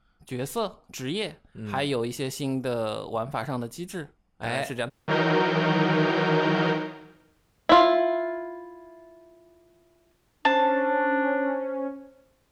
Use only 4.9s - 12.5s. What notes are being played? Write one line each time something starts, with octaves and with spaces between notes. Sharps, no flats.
D#3 E3 F#3 D#4 A#4 G6
E4 F4
C#4 D4 C5 A5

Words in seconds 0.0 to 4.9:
角色、职业，还有一些新的玩法上的机制。嗯哎是这样。